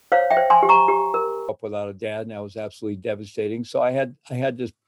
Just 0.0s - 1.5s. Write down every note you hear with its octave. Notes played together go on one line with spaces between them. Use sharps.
C5 C#5 F5
E5 G5
C5
G#5 C6
G4
A#5 C#6
G4
A#4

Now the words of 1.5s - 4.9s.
up without a dad, and that was absolutely devastating. So I had I had this